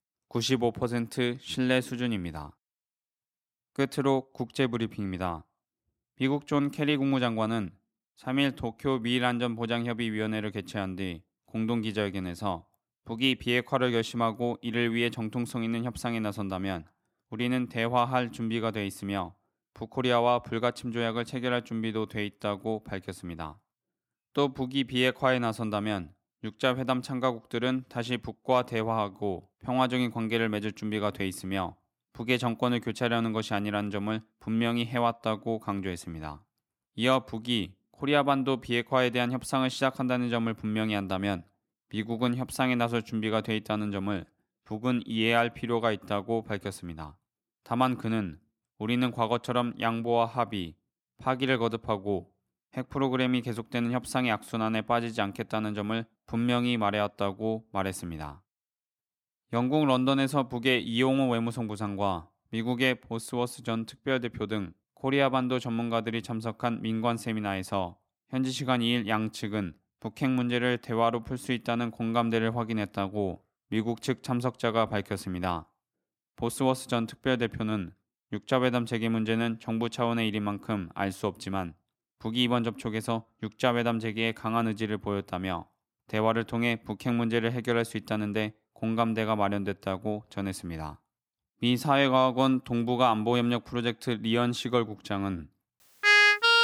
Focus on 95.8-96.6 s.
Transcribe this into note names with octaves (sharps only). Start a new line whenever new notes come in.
G#4
A#4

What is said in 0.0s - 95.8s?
95% 신뢰 수준입니다. 끝으로 국제 브리핑입니다. 미국 존 케리 국무장관은 3일 도쿄 미일안전보장협의위원회를 개최한 뒤 공동 기자회견에서 북이 비핵화를 결심하고 이를 위해 정통성 있는 협상에 나선다면 우리는 대화할 준비가 돼 있으며 북코리아와 불가침 조약을 체결할 준비도 돼 있다고 밝혔습니다. 또 북이 비핵화에 나선다면 육자 회담 참가국들은 다시 북과 대화하고 평화적인 관계를 맺을 준비가 돼 있으며 북의 정권을 교체하려는 것이 아니라는 점을 분명히 해왔다고 강조했습니다. 이어 북이 코리아 반도 비핵화에 대한 협상을 시작한다는 점을 분명히 한다면 미국은 협상에 나설 준비가 돼 있다는 점을 북은 이해할 필요가 있다고 밝혔습니다. 다만 그는 우리는 과거처럼 양보와 합의, 파기를 거듭하고 핵 프로그램이 계속되는 협상의 악순환에 빠지지 않겠다는 점을 분명히 말해왔다고 말했습니다. 영국 런던에서 북의 이용호 외무성 부상과 미국의 보스워스 전 특별대표 등 코리아 반도 전문가들이 참석한 민관 세미나에서 현지 시간 2일 양측은 북핵 문제를 대화로 풀 수 있다는 공감대를 확인했다고 미국 측 참석자가 밝혔습니다. 보스워스 전 특별대표는 6자회담 재개 문제는 정부 차원의 일인 만큼 알 수 없지만 북이 이번 접촉에서 6자회담 재개에 강한 의지를 보였다며 대화를 통해 북핵 문제를 해결할 수 있다는데 공감대가 마련됐다고 전했습니다. 미 사회과학원 동북아 안보협력 프로젝트 리언 시걸 국장은